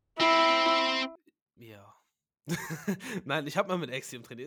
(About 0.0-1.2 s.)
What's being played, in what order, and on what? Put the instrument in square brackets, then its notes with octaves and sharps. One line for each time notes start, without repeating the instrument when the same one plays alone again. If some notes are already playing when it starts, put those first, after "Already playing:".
[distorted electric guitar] C4 [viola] E4